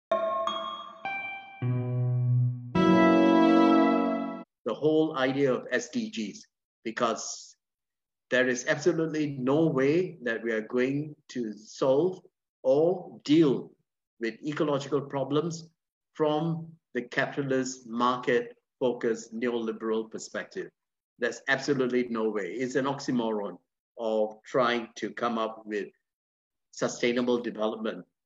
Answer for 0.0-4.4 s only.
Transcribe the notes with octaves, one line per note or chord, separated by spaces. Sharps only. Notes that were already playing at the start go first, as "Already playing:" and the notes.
E5
D6
G5
B2
F#3 A#3 B3 C#4 E4 E5